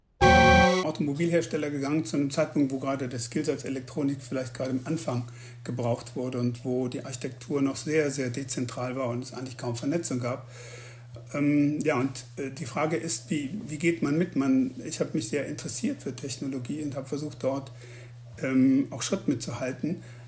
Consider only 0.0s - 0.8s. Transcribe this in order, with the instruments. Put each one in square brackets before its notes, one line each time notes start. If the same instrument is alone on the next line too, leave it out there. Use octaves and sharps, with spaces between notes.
[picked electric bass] D#1 E2 A#3 [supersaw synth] F#3 C#6 B6 [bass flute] C5 [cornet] G5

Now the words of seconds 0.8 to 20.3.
Automobilhersteller gegangen, zu einem Zeitpunkt, wo gerade der Skillsatz Elektronik vielleicht gerade im Anfang gebraucht wurde und wo die Architektur noch sehr, sehr dezentral war und es eigentlich kaum Vernetzung gab. Ähm, ja, und äh, die Frage ist, wie, wie geht man mit? Man, ich habe mich sehr interessiert für Technologie und habe versucht, dort ähm, auch Schritt mitzuhalten.